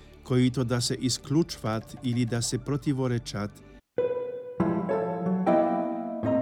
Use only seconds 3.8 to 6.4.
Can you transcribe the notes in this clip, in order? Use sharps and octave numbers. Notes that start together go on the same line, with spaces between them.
B4
F3 G3 G#3 E4
F3 A4 C#5
F#3
A#3 B3 E4 D#5 E5 G5
A2 C4 D#5 A#5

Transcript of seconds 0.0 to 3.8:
които да се исклучват или да се противоречат,